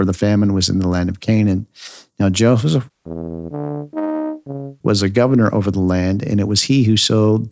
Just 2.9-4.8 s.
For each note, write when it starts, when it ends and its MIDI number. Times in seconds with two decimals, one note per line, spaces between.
3.06 3.47 40
3.51 3.82 50
3.94 4.34 63
4.46 4.68 49